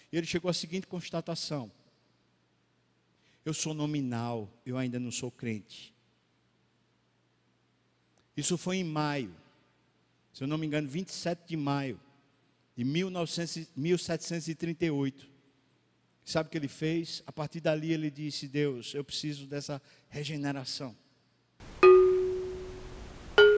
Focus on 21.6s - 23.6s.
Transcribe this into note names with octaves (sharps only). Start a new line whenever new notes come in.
F#4
G#4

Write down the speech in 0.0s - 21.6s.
Ele chegou à seguinte constatação: Eu sou nominal, eu ainda não sou crente. Isso foi em maio, se eu não me engano, 27 de maio de 1900, 1738. Sabe o que ele fez? A partir dali ele disse: Deus, eu preciso dessa regeneração.